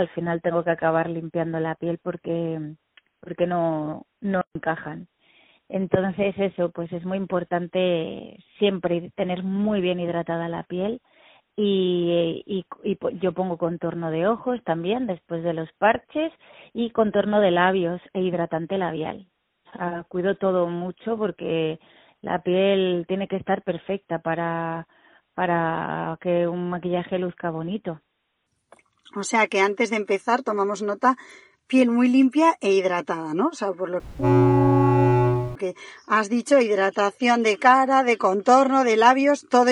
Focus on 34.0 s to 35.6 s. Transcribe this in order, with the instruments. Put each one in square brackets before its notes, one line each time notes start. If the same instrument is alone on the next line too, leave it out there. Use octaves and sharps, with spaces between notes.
[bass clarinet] B2 [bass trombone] C#4